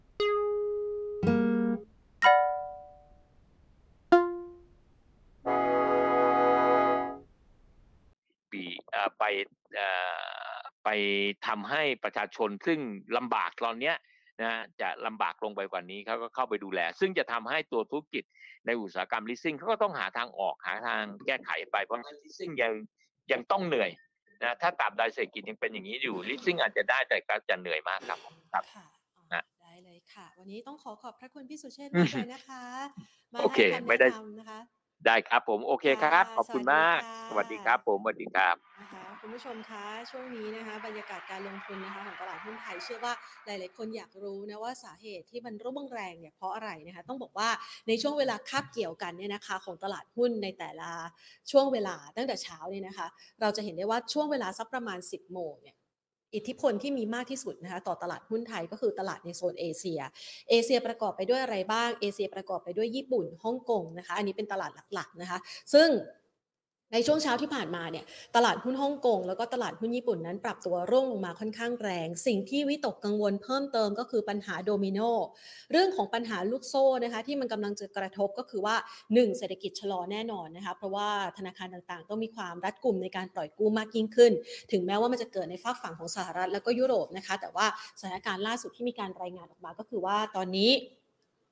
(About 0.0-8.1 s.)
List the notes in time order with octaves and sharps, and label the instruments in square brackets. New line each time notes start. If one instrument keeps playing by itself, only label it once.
[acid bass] G#4
[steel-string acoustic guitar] G3 A#3
[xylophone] D5 F#5 B5 F6 A#6
[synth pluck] F4
[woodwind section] B2 E3 C#4 G#4